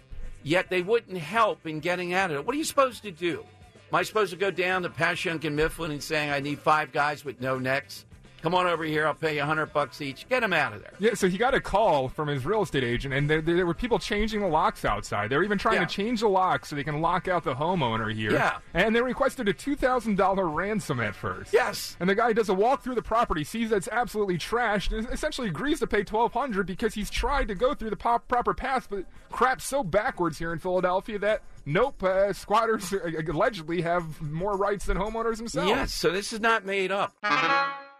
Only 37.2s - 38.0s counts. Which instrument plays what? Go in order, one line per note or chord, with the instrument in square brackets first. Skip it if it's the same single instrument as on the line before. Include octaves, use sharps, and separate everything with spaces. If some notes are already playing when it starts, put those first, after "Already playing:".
[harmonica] G#3
D3
C4
E3
C#4